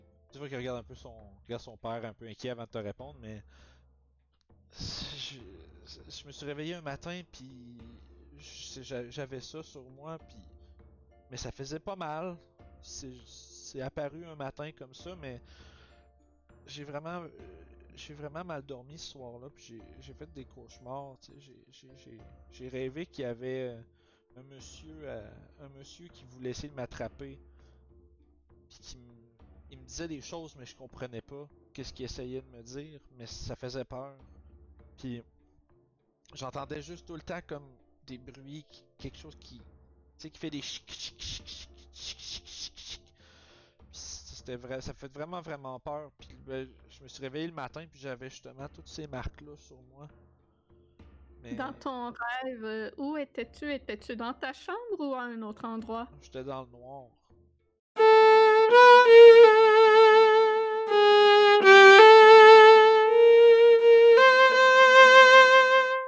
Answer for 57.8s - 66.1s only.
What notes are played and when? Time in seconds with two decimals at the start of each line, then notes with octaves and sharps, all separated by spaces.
57.98 A4
58.72 B4
59.08 A#4
59.44 A4
60.89 G#4
61.63 G4
61.99 A4
63.09 A#4
63.81 A#4
64.17 C5
64.54 C5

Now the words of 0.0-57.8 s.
tu vois qu'il regarde un peu son, regarde son père un peu inquiet avant de te répondre, mais je, je me suis réveillé un matin puis j'avais ça sur moi puis mais ça faisait pas mal. C'est apparu un matin comme ça, mais j'ai vraiment j'ai vraiment mal dormi ce soir-là puis j'ai- fait des cauchemars. j'ai- rêvé qu'il y avait un monsieur un monsieur qui voulait essayer de m'attraper puis qui me, il me disait des choses, mais je comprenais pas qu'est-ce qu'il essayait de me dire, mais ça faisait peur. Puis j'entendais juste tout le temps comme des bruits, quelque chose qui, tu sais, qui fait des chic chic c'était vrai, ça fait vraiment vraiment peur. Puis ben, je me suis réveillé le matin, puis j'avais justement toutes ces marques là sur moi. Dans ton rêve, euh, où étais-tu? Étais-tu dans ta chambre ou à un autre endroit? J'étais dans le noir.